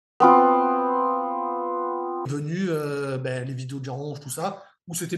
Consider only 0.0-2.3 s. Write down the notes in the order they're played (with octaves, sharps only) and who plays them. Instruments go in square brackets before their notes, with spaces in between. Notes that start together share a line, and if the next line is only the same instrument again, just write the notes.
[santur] B3 C4 F4